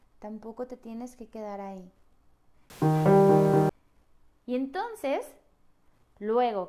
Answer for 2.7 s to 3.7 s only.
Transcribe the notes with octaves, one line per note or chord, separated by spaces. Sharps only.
D#3
G3
D#3
D#3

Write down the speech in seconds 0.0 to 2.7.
tampoco te tienes que quedar ahí.